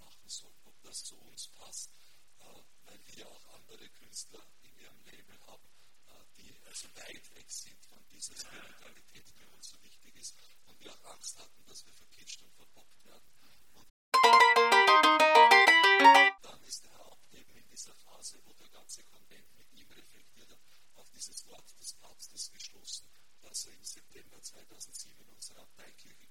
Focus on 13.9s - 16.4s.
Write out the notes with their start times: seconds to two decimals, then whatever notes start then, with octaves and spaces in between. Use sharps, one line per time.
14.14 C6
14.23 A#3 B5
14.33 C6
14.40 A#3 B5
14.56 A#3 C6
14.72 G4 B5
14.87 D#4 C6
15.03 D#4 C6
15.20 D#4
15.35 A#3 B5
15.51 G4 C6
15.67 E4 B5
15.84 G4
16.00 C#4 A#5
16.15 G4 B5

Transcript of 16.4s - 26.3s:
dann ist der Abt eben in dieser Phase, wo der ganze Konvent mit ihm reflektiert hat, auf dieses Wort des Papstes gestoßen, das er im September 2007 in unserer Abteikirche